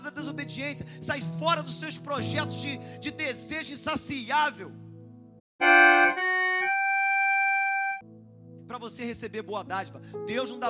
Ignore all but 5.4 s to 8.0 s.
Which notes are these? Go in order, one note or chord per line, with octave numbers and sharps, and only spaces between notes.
D4 F4 C5 F#5 G5
F#4 F#5
G5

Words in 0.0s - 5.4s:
da desobediência. Sai fora dos seus projetos de, de desejo insaciável.